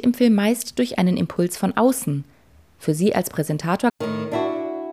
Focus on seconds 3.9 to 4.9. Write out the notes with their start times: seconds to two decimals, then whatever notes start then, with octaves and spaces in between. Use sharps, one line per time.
4.00 A2 D#3
4.32 D4 E4 F#4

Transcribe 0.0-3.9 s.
im Film meist durch einen Impuls von außen. Für Sie als Präsentator